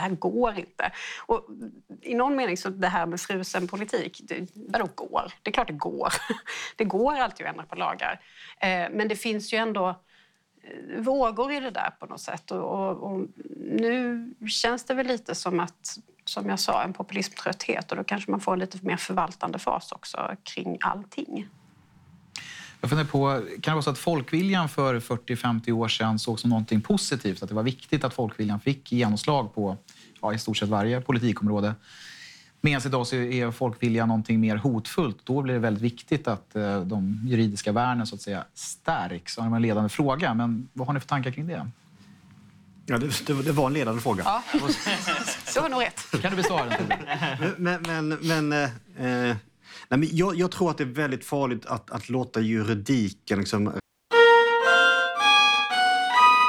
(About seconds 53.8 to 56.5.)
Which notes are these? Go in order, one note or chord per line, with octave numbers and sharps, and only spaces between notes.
A#4 A#5
C5 F5
G#5 D6
F#5
B5 D#6